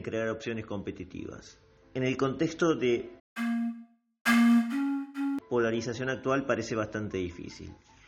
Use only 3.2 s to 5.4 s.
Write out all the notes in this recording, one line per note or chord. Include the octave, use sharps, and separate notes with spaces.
A#3
A#3
C#4
C#4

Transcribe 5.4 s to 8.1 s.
polarización actual parece bastante difícil.